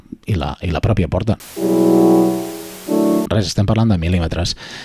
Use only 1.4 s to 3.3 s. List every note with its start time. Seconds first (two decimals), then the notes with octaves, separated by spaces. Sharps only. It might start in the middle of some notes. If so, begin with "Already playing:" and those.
1.58 B2 F#3 G3 E4 G4 G#4
2.88 D#3 F#3 A3 D4 E4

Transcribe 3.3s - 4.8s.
Res, estem parlant de mil·límetres.